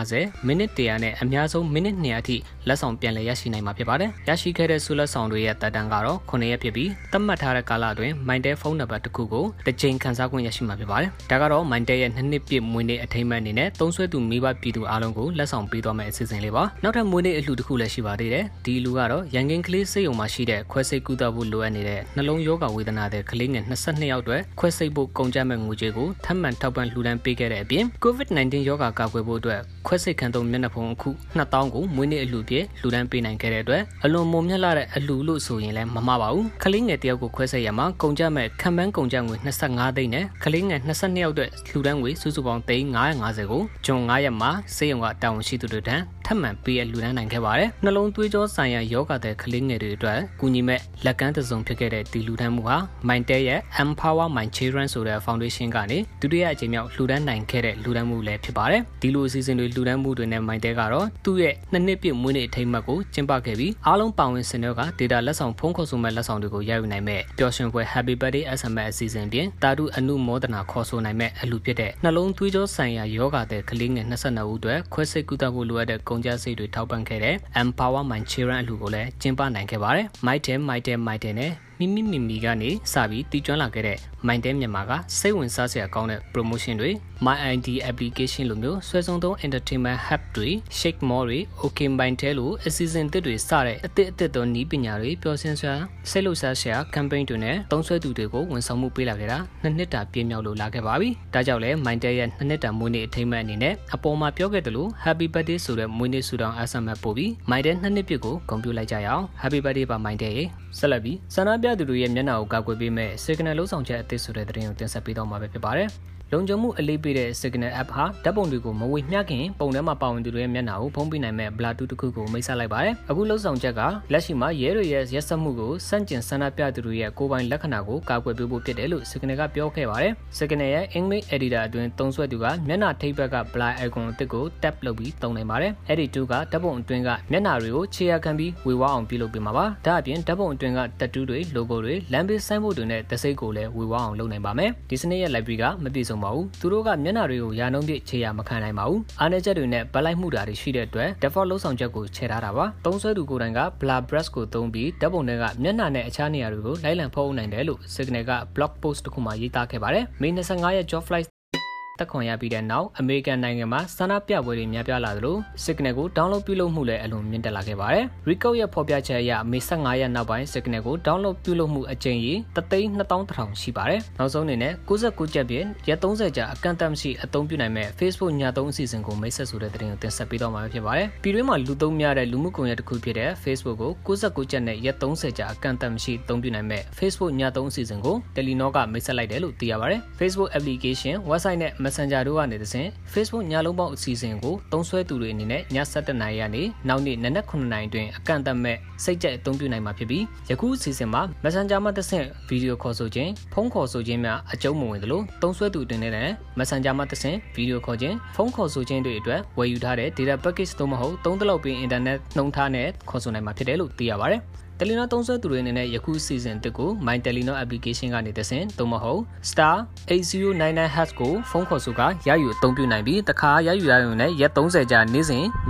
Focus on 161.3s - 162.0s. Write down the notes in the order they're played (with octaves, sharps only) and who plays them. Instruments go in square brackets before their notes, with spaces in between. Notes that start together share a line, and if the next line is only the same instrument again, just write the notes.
[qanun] B5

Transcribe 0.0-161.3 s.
50မိနစ်100နဲ့အများဆုံးမိနစ်200အထိလက်ဆောင်ပြန်လည်ရရှိနိုင်မှာဖြစ်ပါတယ်။ရရှိခဲ့တဲ့ဆုလက်ဆောင်တွေရဲ့တက်တန်းကတော့9ရက်ဖြစ်ပြီးသတ်မှတ်ထားတဲ့ကာလအတွင်း Mindel ဖုန်းနံပါတ်တစ်ခုကိုတစ်ချိန်ခန်းစားခွင့်ရရှိမှာဖြစ်ပါတယ်။ဒါကတော့ Mindel ရဲ့နှစ်နှစ်ပြည့်မွေးနေ့အထိမ်းအမှတ်အနေနဲ့သုံးဆွဲသူမိဘပြည်သူအားလုံးကိုလက်ဆောင်ပေးသွားမယ့်အစီအစဉ်လေးပါ။နောက်ထပ်မွေးနေ့အလှူတစ်ခုလည်းရှိပါသေးတယ်။ဒီလူကတော့ရန်ကင်းကလေးစိတ်ုံမှာရှိတဲ့ခွဲစိတ်ကုသဖို့လိုအပ်နေတဲ့နှလုံးရောဂါဝေဒနာတဲ့ကလေးငယ်22ယောက်အတွက်ခွဲစိတ်ဖို့ကုန်ကျမဲ့ငွေကြေးကိုထပ်မံထောက်ပံ့လှူဒန်းပေးခဲ့တဲ့အပြင် COVID-19 ရောဂါကာကွယ်ဖို့အတွက်ခွဲစိတ်ခန်းသုံးမျက်နှာဖုံးအခု 2000ကိုမွေးနေ့အလှူပြည့်လှူဒန်းပေးနိုင်ခဲ့တဲ့အတွက်အလွန်မုံမြတ်လာတဲ့အလှူလို့ဆိုရင်လည်းမမှားပါဘူး။ကလေးငယ်တယောက်ကိုခွဲစိတ်ရမှာကုန်ကျမဲ့ခံပန်းကုန်ကျငွေ25သိန်းနဲ့ကလေးငယ်22ယောက်အတွက်လှူဒန်းငွေစုစုပေါင်း350ကိုဂျွန်9ရက်မှာစေယုံကတာဝန်ရှိသူတွေထံထပ်မံပေးရလူဒန်းနိုင်ခဲ့ပါတယ်။နှလုံးသွေးကြောဆိုင်ရာယောဂတဲ့ကလေးငယ်တွေအတွက်ကူညီမဲ့လက်ကမ်းတစုံဖြစ်ခဲ့တဲ့ဒီလူဒန်းမှုဟာ Mindtel ရဲ့ Empower My Children ဆိုတဲ့ foundation ကနေဒုတိယအကြိမ်မြောက်လူဒန်းနိုင်ခဲ့တဲ့လူဒန်းမှုလည်းဖြစ်ပါတယ်။ဒီလိုအစီအစဉ်တွေလူဒန်းမှုတွေနဲ့ Mindtel ကတော့သူ့ရဲ့နှစ်နှစ်ပြည့်မွေးနေ့အထိမ်းအမှတ်ကိုကျင်းပခဲ့ပြီးအားလုံးပါဝင်စင်တွေက data လက်ဆောင်ဖုန်းခေါ်ဆိုမဲ့လက်ဆောင်တွေကိုရယူနိုင်မဲ့ပျော်ရွှင်ပွဲ Happy Birthday SMS အစီအစဉ်ပြင်တာတုအနုမောဒနာခေါ်ဆိုနိုင်မဲ့အလူဖြစ်တဲ့နှလုံးသွေးကြောဆိုင်ရာယောဂတဲ့ကလေးငယ်22ဦးအတွက်ခွဲစိတ်ကုသဖို့လိုအပ်တဲ့ကုန်ကျစရိတ်တွေထောက်ပံ့ခဲ့တဲ့ Empower My Children အလှူကိုလည်းကျင်းပနိုင်ခဲ့ပါတယ်။ Mighty Mighty Mighty နဲ့ မိမိမိမိကနေစပြီးတည်ကျွမ်းလာခဲ့တဲ့ Mindel မြန်မာကစိတ်ဝင်စားစရာကောင်းတဲ့ promotion တွေ My ID application လိုမျိုးဆွဲဆောင်သုံး entertainment hub တွေ Shake Mall တွေ OK Mindel လိုအစီအစဉ်သစ်တွေစတဲ့အသစ်အသစ်သောနီးပညာတွေပျော်စင်စွာ စိတ်လှုပ်ရှားစရာ campaign တွေနဲ့သုံးဆွဲသူတွေကိုဝန်ဆောင်မှုပေးလာခဲ့တာနှစ်နှစ်တာပြည့်မြောက်လို့လာခဲ့ပါပြီ။ဒါကြောင့်လဲ Mindel ရဲ့နှစ်နှစ်တာမွေးနေ့အထိမ်းအမှတ်အနေနဲ့အပေါ်မှာပြောခဲ့သလို Happy Birthday ဆိုတဲ့မွေးနေ့ဆုတောင်း SMS ပို့ပြီး Mindel နှစ်နှစ်ပြည့်ကိုဂုဏ်ပြုလိုက်ကြရအောင် Happy Birthday ပါ Mindel ရေ ဆက်လက်ပြီးဆန္ဒပြသူတွေရဲ့မျက်နှာကိုကာကွယ်ပေးမဲ့ Signal လုံးဆောင်ချက်အသစ်ဆိုတဲ့သတင်းကိုတင်ဆက်ပေးတော့မှာပဲဖြစ်ပါတယ်။ လုံခြုံမှုအလေးပေးတဲ့ Signal app ဟာဓာတ်ပုံတွေကိုမဝေမျှခင်ပုံထဲမှာပါဝင်သူတွေရဲ့မျက်နှာကိုဖုံးပြနိုင်မဲ့ Bluetooth တစ်ခုကိုမိတ်ဆက်လိုက်ပါတယ်။အခုလှုပ်ဆောင်ချက်က လက်ရှိမှာရဲတွေရဲ့ရက်စက်မှုကိုစန့်ကျင်ဆန္ဒပြသူတွေရဲ့ကိုယ်ပိုင်လက္ခဏာကိုကာကွယ်ပေးဖို့ဖြစ်တယ်လို့ Signal ကပြောခဲ့ပါတယ်။ Signal ရဲ့ English Editor အတွင်းသုံးစွဲသူကမျက်နှာထိပ်ဘက်က Blind icon အသစ်ကို tap လုပ်ပြီးသုံးနိုင်ပါတယ်။အဲဒီတူကဓာတ်ပုံအတွင်းကမျက်နှာတွေကိုခြေရာခံပြီးဝေဝါအောင်ပြုလုပ်ပေးမှာပါ။ဒါအပြင်ဓာတ်ပုံအတွင်းက tattoo တွေ logo တွေလမ်းဘေးဆိုင်းဘုတ်တွေနဲ့သစိတ်ကိုလည်းဝေဝါအောင်လုပ်နိုင်ပါမယ်။ဒီစနစ်ရဲ့ library ကမပြည့်စုံပါဘူး။သူတို့ကမျက်နှာတွေကိုရာနှုန်းပြည့်ခြေရမခံနိုင်ပါဘူး။အားနည်းချက်တွေနဲ့ဗလိုက်မှုတာတွေရှိတဲ့အတွက် default လုံးဆောင်ချက်ကိုချဲထားတာပါ။သုံးဆွဲသူကိုယ်တိုင်က blur brush ကိုသုံးပြီးဓာတ်ပုံတွေကမျက်နှာနဲ့အခြားနေရာတွေကိုလိုက်လံဖုံးနိုင်တယ်လို့ Signal က blog post တစ်ခုမှာရေးသားခဲ့ပါတယ်။မေ25ရက် job flight